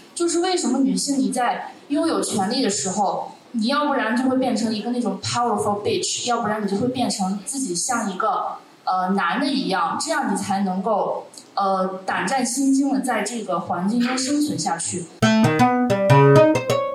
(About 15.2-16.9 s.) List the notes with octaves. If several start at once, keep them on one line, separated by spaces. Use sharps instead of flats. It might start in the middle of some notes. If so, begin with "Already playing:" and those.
A3
D#3
B3
G3
C#3
D#4
C5
C#5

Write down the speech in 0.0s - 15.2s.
就是为什么女性你在拥有权利的时候？你要不然就会变成一个那种 powerful bitch，要不然你就会变成自己像一个呃男的一样，这样你才能够呃胆战心惊的在这个环境中生存下去。